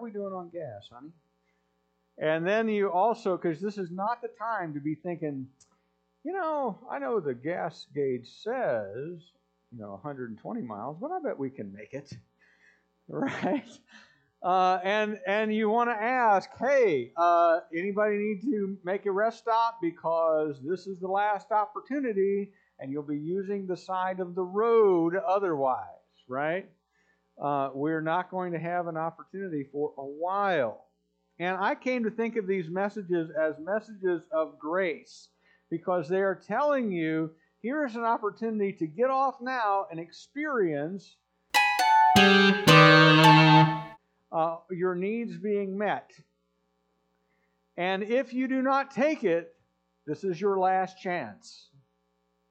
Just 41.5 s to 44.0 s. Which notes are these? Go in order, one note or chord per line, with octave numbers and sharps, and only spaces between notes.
G#5 B5
F#5 A5
G3 G#4
D#3 B4 D5 C6 D6 D#6
A3 A5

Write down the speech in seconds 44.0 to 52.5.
uh, your needs being met and if you do not take it, this is your last chance.